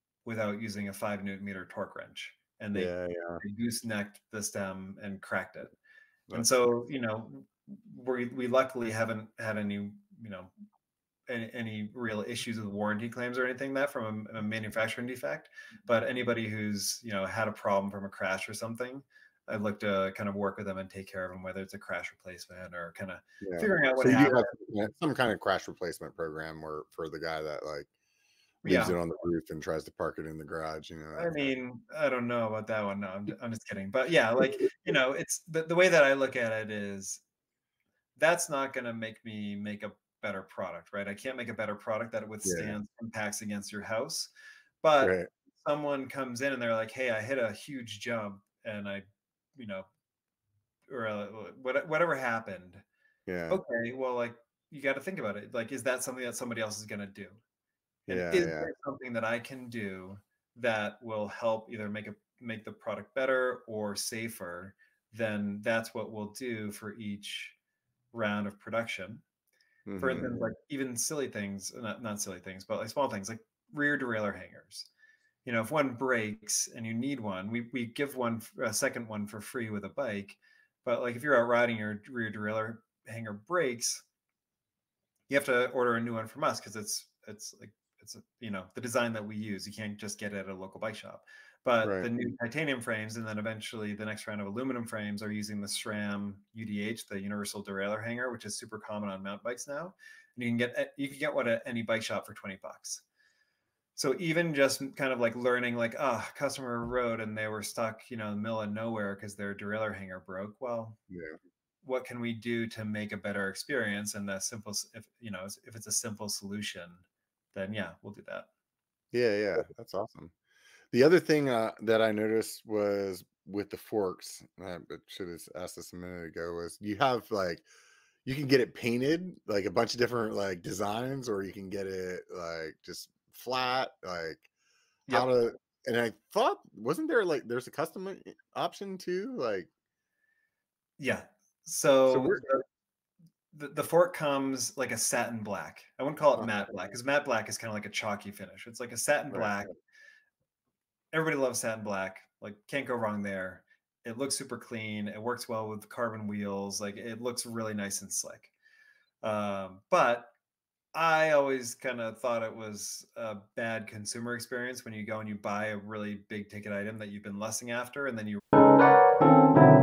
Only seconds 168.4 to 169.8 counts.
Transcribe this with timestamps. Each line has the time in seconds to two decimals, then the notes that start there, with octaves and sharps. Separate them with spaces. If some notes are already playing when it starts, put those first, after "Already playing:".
168.53 C#3 G#3 C#4 D#4 A4 B4
168.79 A#4 B4 C#5 D5 F#5
169.21 D#3 C4 C#4 F4 A4
169.54 B2 D3 D#3 F#3 C4 E4